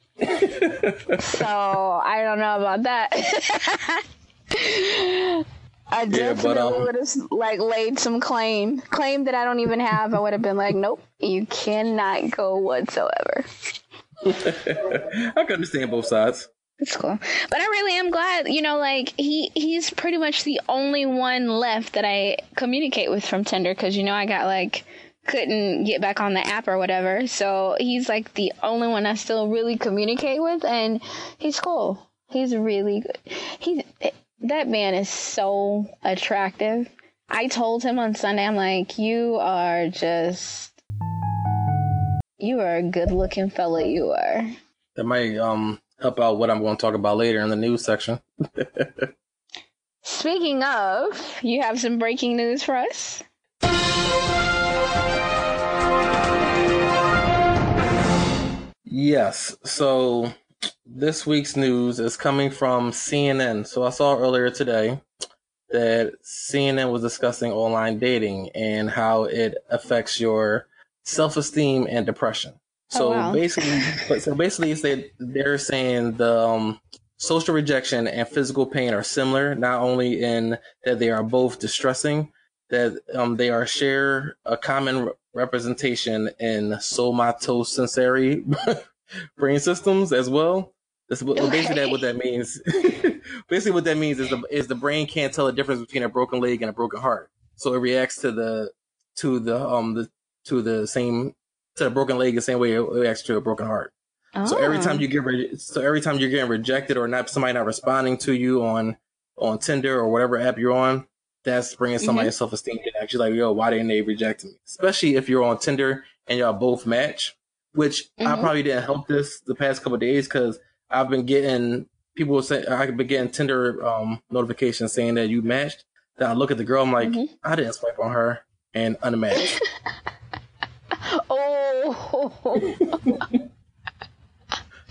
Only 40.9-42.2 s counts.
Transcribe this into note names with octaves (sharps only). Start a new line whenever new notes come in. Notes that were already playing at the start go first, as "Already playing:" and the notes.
Already playing: G#2
E3 A5
G#2 G#5
G#2 F#5
D3 F#5
F#2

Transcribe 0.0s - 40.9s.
so I don't know about that. I Yeah, definitely um, would have like laid some claim, claim that I don't even have. I would have been like, nope, you cannot go whatsoever. I can understand both sides. It's cool, but I really am glad. You know, like he he's pretty much the only one left that I communicate with from Tinder because you know I got like couldn't get back on the app or whatever. So he's like the only one I still really communicate with, and he's cool. He's really good. He's that man is so attractive. I told him on Sunday, I'm like, you are just